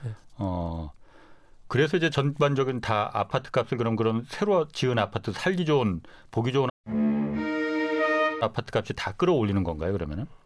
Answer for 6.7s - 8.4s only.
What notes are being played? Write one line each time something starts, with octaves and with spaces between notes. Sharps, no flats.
D2
D#4 A#4
D#5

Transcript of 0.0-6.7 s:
예. 어. 그래서 이제 전반적인 다 아파트 값을 그럼 그런 새로 지은 아파트 살기 좋은 보기 좋은